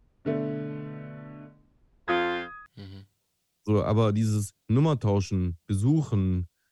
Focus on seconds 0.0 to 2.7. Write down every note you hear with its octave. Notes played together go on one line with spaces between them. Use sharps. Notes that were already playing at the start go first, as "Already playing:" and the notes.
B2 D3 A3
F2 F4 D#6 G#6